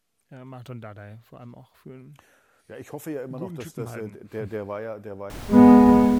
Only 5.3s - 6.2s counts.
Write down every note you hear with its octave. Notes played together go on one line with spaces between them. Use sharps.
G#3 B3